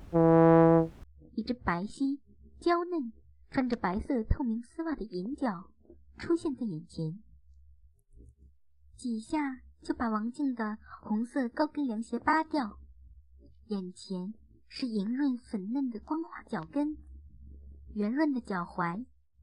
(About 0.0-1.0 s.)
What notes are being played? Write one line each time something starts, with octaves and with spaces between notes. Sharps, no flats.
E3